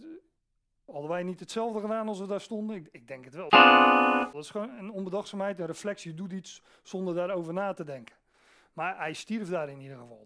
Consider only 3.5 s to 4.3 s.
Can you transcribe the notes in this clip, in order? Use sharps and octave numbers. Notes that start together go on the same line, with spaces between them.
B3 C4 D4 F4 G#4